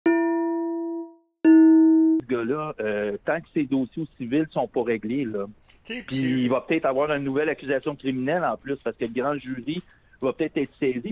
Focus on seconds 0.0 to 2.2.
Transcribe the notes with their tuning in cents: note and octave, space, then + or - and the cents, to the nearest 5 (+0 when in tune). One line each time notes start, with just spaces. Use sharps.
E4 +25
E4 -45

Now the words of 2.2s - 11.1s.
ce gars-là euh, tant que ses dossiers au civil sont pas réglés. Là. Puis il va peut-être avoir une nouvelle accusation criminelle en plus parce que le grand jury va peut-être être saisi.